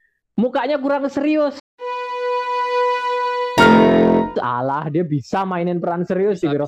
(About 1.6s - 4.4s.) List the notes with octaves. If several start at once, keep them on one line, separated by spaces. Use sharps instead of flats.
B4
F1 D#3 A3 A#5 F6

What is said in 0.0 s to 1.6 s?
mukanya kurang serius.